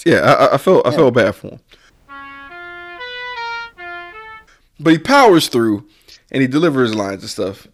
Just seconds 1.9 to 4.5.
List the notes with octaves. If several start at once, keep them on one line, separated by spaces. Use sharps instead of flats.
C#4
F4
B4
A#4
F4
A4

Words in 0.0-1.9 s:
Yeah, I, I- I felt I felt bad for him,